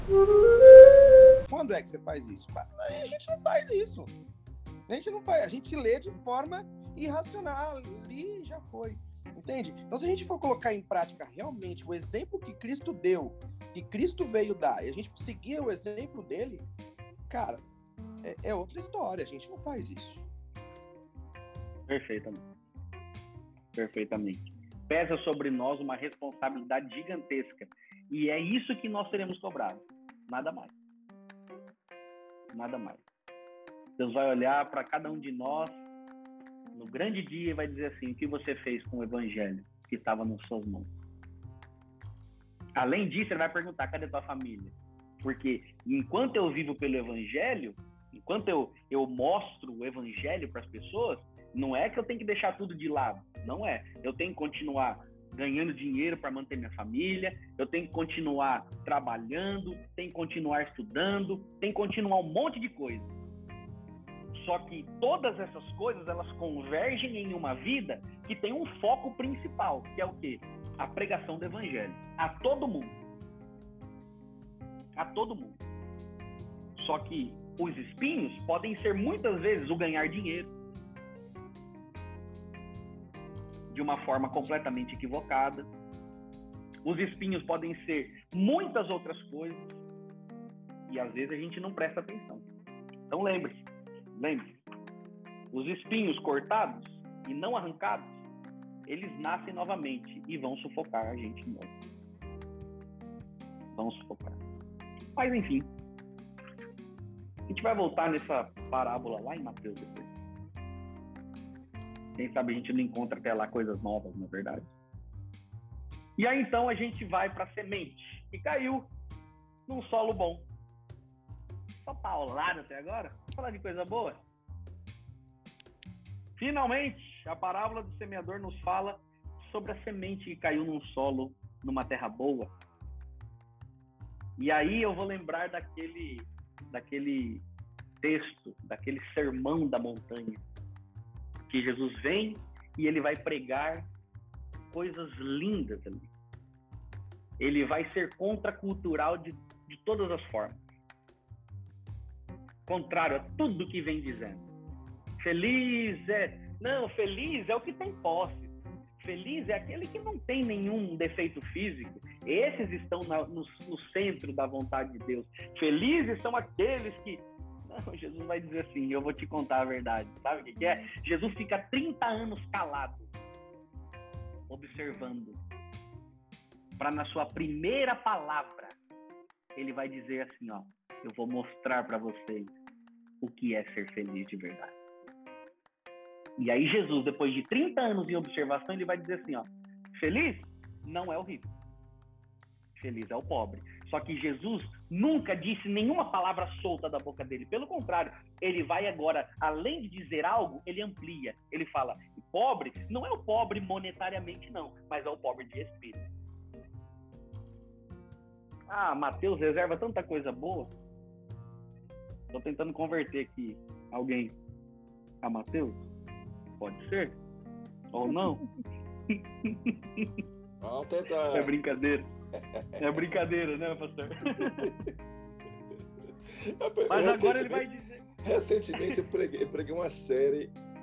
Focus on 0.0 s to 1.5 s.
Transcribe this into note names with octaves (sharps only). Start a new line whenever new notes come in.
G4
G#4
A#4
C5
C#5
C5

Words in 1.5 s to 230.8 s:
Quando é que você faz isso? A gente não faz isso. A gente não faz, a gente lê de forma irracional, ali já foi. Entende? Então, se a gente for colocar em prática realmente o exemplo que Cristo deu, que Cristo veio dar, e a gente seguir o exemplo dele, cara, é, é outra história. A gente não faz isso. Perfeitamente. Perfeitamente pesa sobre nós uma responsabilidade gigantesca. E é isso que nós seremos cobrados. Nada mais. Nada mais. Deus vai olhar para cada um de nós no grande dia e vai dizer assim: o que você fez com o evangelho que estava nas suas mãos? Além disso, ele vai perguntar: cadê tua família? Porque enquanto eu vivo pelo evangelho, enquanto eu, eu mostro o evangelho para as pessoas, não é que eu tenho que deixar tudo de lado. Não é. Eu tenho que continuar ganhando dinheiro para manter minha família, eu tenho que continuar trabalhando, tenho que continuar estudando, tenho que continuar um monte de coisa. Só que todas essas coisas elas convergem em uma vida que tem um foco principal, que é o quê? A pregação do evangelho a todo mundo. A todo mundo. Só que os espinhos podem ser muitas vezes o ganhar dinheiro de uma forma completamente equivocada. Os espinhos podem ser muitas outras coisas e às vezes a gente não presta atenção. Então lembre-se, lembre-se, os espinhos cortados e não arrancados, eles nascem novamente e vão sufocar a gente de novo. Vão sufocar. Mas enfim, a gente vai voltar nessa parábola lá em Mateus depois. Quem sabe a gente não encontra até lá coisas novas, na verdade. E aí então a gente vai para semente, que caiu num solo bom. Só paulada até agora? Vamos falar de coisa boa? Finalmente, a parábola do semeador nos fala sobre a semente que caiu num solo, numa terra boa. E aí eu vou lembrar daquele, daquele texto, daquele sermão da montanha, que Jesus vem e ele vai pregar coisas lindas ali. Ele vai ser contracultural de, de todas as formas. Contrário a tudo que vem dizendo. Feliz é. Não, feliz é o que tem posse. Feliz é aquele que não tem nenhum defeito físico. Esses estão na, no, no centro da vontade de Deus. Felizes são aqueles que não, Jesus vai dizer assim: eu vou te contar a verdade. Sabe o que, é? Jesus fica 30 anos calado, observando. para na sua primeira palavra ele vai dizer assim, ó, eu vou mostrar para vocês o que é ser feliz de verdade. E aí Jesus, depois de 30 anos em observação, ele vai dizer assim, ó, feliz não é o rico. Feliz é o pobre. Só que Jesus nunca disse nenhuma palavra solta da boca dele. Pelo contrário, ele vai agora, além de dizer algo, ele amplia. Ele fala: pobre não é o pobre monetariamente, não, mas é o pobre de espírito. Ah, Mateus reserva tanta coisa boa. Estou tentando converter aqui alguém a Mateus. Pode ser? Ou não? Vamos tentar. É brincadeira. É brincadeira, né, pastor? Mas agora ele vai dizer. Recentemente eu preguei, eu preguei uma série